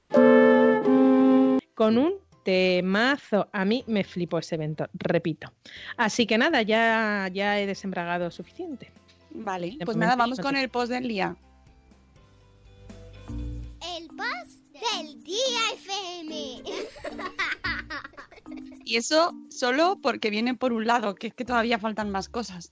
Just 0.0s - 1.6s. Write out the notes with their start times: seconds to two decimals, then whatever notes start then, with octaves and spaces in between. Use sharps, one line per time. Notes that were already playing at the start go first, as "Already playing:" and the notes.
0.14 B3 A4 C5 D5
0.85 C4 G#4